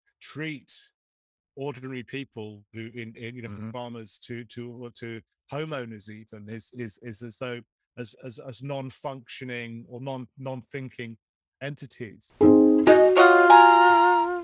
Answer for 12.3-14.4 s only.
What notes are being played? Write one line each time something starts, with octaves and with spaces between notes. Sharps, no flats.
C4 D#4 G#4
G#3 F#4 D#5
F4 C#5 D#5 F#5
G#5 A#5